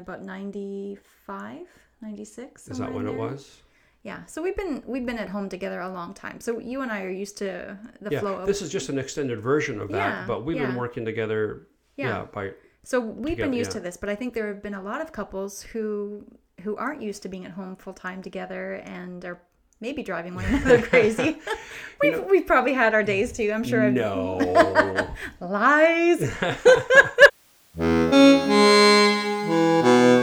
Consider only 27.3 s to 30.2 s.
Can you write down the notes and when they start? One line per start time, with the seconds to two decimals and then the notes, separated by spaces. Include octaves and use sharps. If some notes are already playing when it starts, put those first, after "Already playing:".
27.76 E2
28.11 C#4
28.45 G#3
29.45 E3
29.82 B2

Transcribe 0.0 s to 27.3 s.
About 95, 96? Is that when it was? Yeah. So we've been we've been at home together a long time. So you and I are used to the Yeah, flow of this is just an extended version of that, Yeah, but we've been working together. Yeah. Yeah, by So we've been used yeah. to this, but I think there have been a lot of couples who who aren't used to being at home full time together and are maybe driving one another crazy. we've we've probably had our days too. I'm sure. No. Lies.